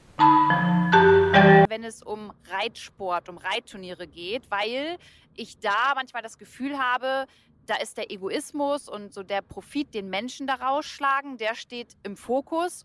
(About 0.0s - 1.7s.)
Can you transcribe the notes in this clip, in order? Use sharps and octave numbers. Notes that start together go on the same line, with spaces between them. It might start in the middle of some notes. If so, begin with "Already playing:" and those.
D3 D#4 A5 B5
F3
F#2 G4 A5 F#6
E3 G3 G4 D5 G5 A6